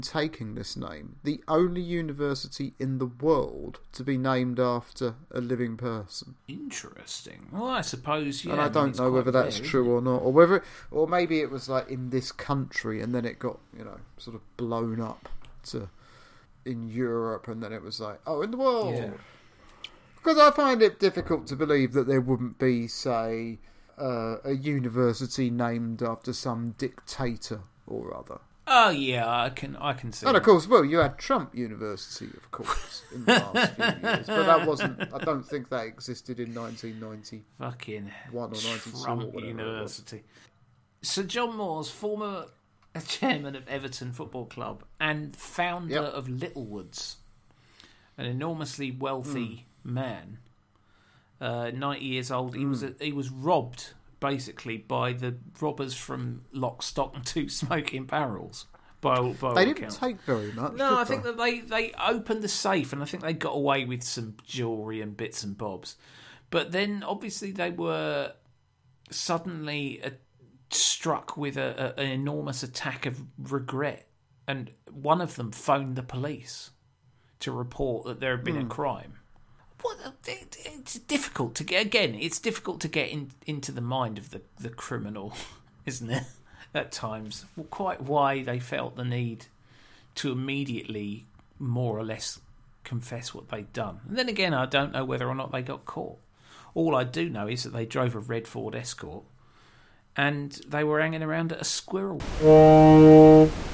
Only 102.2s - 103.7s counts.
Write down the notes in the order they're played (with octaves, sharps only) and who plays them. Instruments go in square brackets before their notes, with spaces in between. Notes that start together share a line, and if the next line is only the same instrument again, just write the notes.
[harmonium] D#3